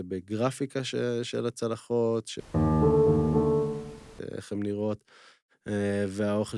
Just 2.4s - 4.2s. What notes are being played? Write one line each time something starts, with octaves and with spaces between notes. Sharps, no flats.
D#2
D3 A3
D#2
D3 A3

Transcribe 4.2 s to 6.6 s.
איך הן נראות, אה, והאוכל